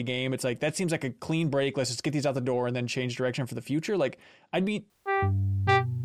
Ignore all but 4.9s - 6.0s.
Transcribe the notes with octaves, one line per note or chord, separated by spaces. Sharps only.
G4
G2
B2 G4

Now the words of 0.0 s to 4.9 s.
a game, it's like that seems like a clean break. Let's just get these out the door and then change direction for the future. Like I'd be